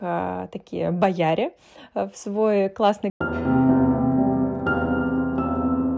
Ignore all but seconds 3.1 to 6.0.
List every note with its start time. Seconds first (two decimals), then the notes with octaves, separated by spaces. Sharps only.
3.20 E2 F6
3.45 C3
3.69 E2
3.93 C3
4.17 G3
4.42 C4
4.66 E2 F6
4.91 C4
5.15 C4
5.38 E2 E6
5.63 C4